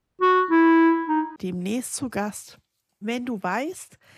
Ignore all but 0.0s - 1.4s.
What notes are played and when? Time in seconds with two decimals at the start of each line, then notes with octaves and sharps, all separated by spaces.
0.22 F#4
0.51 E4
1.07 D#4